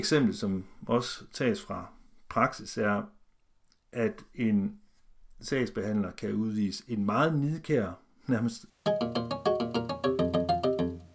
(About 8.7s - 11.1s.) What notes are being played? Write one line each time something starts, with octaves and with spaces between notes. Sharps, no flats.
G#3 G#4
A#2
A#2 C5
C#4
G#3 F#4
A#2
A#2 A#4
C#4
C3 C#5
F2 D#5
F2 D#5
F3 F5
C3 D#5
F2